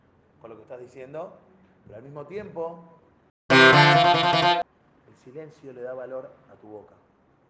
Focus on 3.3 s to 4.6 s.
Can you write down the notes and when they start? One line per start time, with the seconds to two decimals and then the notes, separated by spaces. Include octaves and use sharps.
3.50 C3 E3
3.73 D3 F3
3.95 E3
4.04 F3
4.14 E3
4.23 F3
4.33 E3
4.42 F3